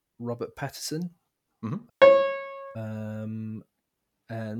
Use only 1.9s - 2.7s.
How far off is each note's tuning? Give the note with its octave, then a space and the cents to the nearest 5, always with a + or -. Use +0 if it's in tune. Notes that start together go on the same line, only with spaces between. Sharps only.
C#5 -20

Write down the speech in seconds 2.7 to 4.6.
Um, and